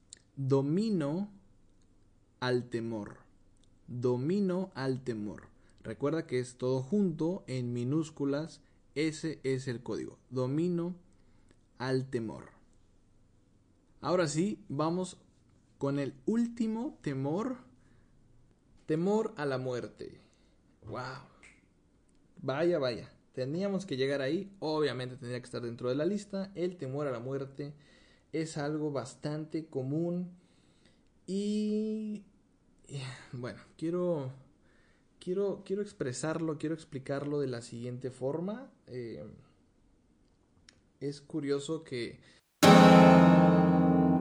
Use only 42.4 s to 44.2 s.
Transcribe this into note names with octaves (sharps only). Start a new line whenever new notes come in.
F2 D#3 E3 G#3 A3 C4